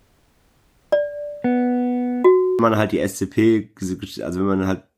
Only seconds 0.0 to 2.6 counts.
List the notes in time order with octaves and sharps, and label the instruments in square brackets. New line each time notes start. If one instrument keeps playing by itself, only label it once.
[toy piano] D5
[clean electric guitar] B3
[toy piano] F#4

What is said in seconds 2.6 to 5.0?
man halt die SCP, also wenn man halt